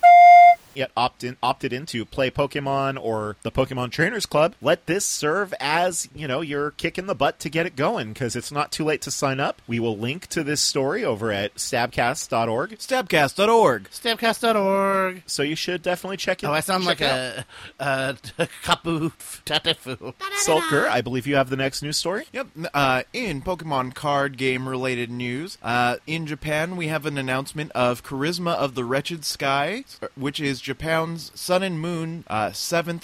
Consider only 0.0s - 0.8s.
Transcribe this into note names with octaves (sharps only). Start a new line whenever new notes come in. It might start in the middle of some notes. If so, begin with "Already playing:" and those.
F5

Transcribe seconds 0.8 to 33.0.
yet opt in, opted into Play Pokemon or the Pokemon Trainers Club, let this serve as you know your kick in the butt to get it going because it's not too late to sign up. We will link to this story over at stabcast.org, Stabcast.org. Stabcast.org. so you should definitely check it. Oh, I sound check like it a, a kapu tatefu. Sulker. I believe you have the next news story. Yep. Uh, in Pokemon card game related news, uh, in Japan we have an announcement of Charisma of the Wretched Sky, which is Japan's Sun and Moon uh, seventh